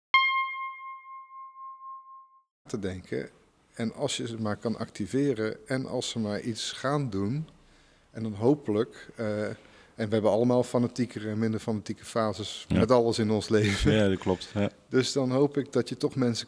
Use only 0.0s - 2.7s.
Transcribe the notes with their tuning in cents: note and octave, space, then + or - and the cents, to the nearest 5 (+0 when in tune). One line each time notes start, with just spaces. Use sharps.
C6 +30